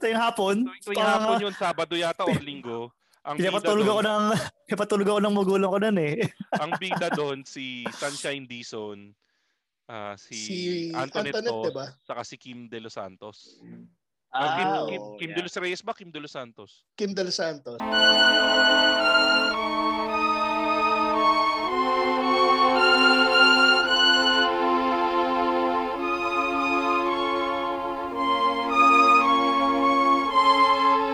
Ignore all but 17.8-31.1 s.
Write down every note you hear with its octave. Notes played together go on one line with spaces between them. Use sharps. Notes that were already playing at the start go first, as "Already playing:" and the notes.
Already playing: A3 C4 D#4
F#6
F#6
F6
A3 D#4 A4 C#6
D#6
D#6
C#6
C4 F#4 A4 C6
C#6
F6
F6
C4 F4 A4 F#6
C#4 F4 A4 D#6
D#6
C#6
A#3 C#4 F4 C6
D#6
C#6
C#6
C#4 A4 C6